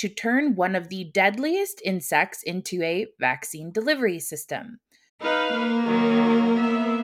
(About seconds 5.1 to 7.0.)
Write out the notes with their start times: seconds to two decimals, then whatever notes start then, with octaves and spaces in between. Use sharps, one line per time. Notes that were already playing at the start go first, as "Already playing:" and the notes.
5.22 D#4 B4 F5
5.55 A#3
5.86 D#3 F#3 A#4
6.55 B3 E5